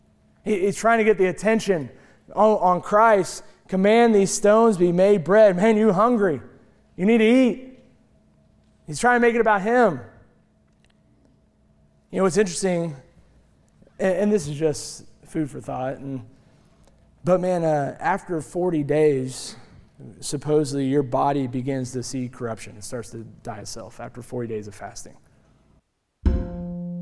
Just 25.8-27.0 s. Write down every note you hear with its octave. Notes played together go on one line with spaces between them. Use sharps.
F3